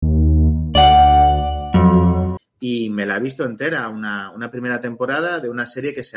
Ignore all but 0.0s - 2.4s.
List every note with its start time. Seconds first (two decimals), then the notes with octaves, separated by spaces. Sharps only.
0.02 D#2
0.75 D2 D5 F#5
1.74 F2 F#3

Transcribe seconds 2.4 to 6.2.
y me la he visto entera, una, una primera temporada de una serie que se